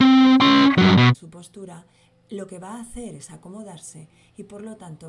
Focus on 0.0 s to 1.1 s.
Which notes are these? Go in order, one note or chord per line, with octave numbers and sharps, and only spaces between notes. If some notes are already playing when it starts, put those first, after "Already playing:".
C4
C#4 C6
G2 F#3
B2